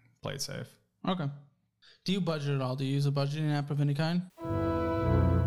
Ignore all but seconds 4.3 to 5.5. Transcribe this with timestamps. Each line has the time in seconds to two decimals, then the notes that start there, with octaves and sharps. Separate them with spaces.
4.43 G1 E2 E4 B4
5.00 B1 F2